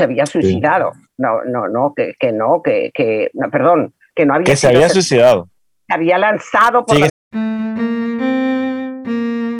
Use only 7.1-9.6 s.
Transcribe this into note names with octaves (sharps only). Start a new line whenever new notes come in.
A3
A#3
C4
A#3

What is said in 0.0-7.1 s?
había suicidado. No, no, no, que, que no, que, que no, perdón, que no había. Que se había suicidado. se había lanzado por sí, que